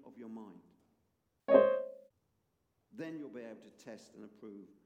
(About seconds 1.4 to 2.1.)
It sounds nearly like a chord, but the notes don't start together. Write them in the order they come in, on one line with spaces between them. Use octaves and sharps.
C#5 D#5 C5